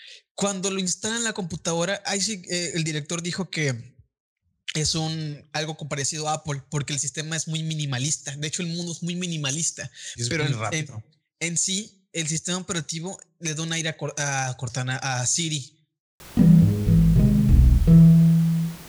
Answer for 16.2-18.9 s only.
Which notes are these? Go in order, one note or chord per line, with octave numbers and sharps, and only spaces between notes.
E3 G3 B3
G#2
G#1 E3
C3 D#3 G#3
D#1 B1
E3